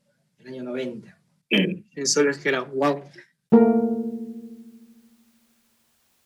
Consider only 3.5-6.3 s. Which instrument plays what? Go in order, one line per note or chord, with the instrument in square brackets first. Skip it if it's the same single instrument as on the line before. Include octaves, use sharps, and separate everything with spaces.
[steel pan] A3 A#3 A#4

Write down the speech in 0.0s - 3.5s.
el año 90. En soles que era, wow.